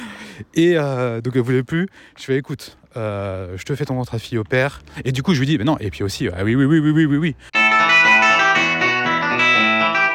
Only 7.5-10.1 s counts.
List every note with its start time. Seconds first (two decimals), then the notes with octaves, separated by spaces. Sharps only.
7.55 A2 A4
7.71 A4
7.80 E3
7.89 B4
8.05 A2 B4
8.22 A4
8.30 E3
8.39 G4
8.55 E2 F#4
8.81 B2 F#4
9.05 E2 E4
9.22 D4
9.31 B2
9.39 E4
9.56 A2
9.81 E3
9.95 G4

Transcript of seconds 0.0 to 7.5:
Et euh, donc elle voulait plus. Je fais écoute, euh, je te fais ton contrat fille au père. Et du coup, je lui dis, ben non. Et puis aussi, ah oui, oui, oui, oui, oui, oui, oui.